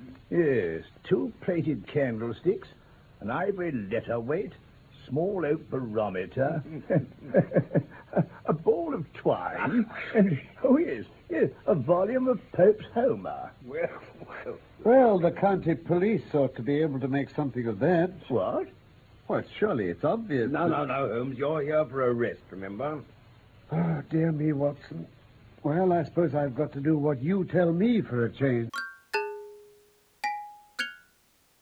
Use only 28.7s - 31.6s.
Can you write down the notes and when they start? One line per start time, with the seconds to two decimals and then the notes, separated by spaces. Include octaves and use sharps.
28.74 C#6 F6 G6
29.14 G#4 A5 F#6 G#6 A6
30.24 G#5 A#6 B6 D7
30.79 F6 F#6 G#6 C#7 F7 G7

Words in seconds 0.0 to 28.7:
Yes, two plated candlesticks, an ivory letter weight, small oak barometer, a ball of twine, and, oh yes, yes, a volume of Pope's Homer. Well, well. Well, the county police ought to be able to make something of that. What? Well, surely it's obvious. No, that- no, no, Holmes. You're here for a rest, remember? Oh, dear me, Watson. Well, I suppose I've got to do what you tell me for a change.